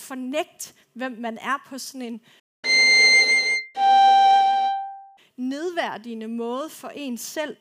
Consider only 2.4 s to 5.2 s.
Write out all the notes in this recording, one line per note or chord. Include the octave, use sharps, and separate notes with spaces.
C7
G5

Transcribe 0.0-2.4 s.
Fornægt, hvem man er på sådan en